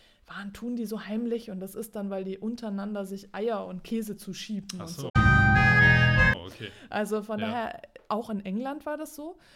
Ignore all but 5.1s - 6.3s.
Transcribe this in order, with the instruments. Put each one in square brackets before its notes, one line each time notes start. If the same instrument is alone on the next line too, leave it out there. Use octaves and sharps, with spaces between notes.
[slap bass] C2 G#2 F#3 [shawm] G5 [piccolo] D#6
[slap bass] E1 [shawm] G#4 [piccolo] G#6
[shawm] D#4
[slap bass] E1 [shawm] C5